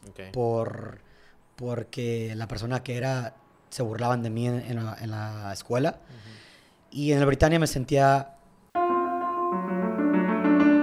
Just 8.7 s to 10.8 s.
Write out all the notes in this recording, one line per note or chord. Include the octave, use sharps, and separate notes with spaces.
F4
C4
F4
F4
F4
F#3
F#3
A3
D4
F#3
A3
D4
D4